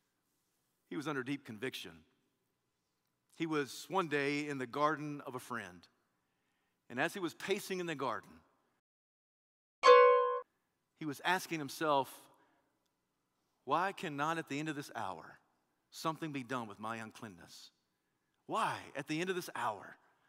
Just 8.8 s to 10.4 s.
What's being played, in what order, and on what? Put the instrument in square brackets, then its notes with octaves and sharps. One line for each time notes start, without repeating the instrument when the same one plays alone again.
[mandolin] B4 C#5 C6 C#6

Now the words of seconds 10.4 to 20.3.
he was asking himself, Why cannot at the end of this hour something be done with my uncleanness? Why, at the end of this hour,